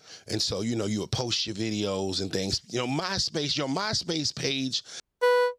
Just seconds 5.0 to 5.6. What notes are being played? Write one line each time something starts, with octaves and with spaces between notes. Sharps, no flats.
B4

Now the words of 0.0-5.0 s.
And so, you know, you would post your videos and things. You know, MySpace, your MySpace page